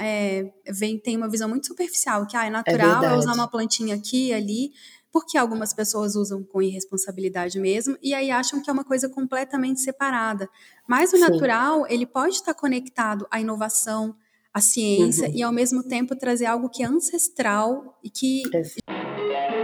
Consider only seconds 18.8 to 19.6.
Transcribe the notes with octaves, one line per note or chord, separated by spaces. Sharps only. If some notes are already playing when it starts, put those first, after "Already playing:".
C2 F#3
C#2
G#4
C#5 F5
A#3 A4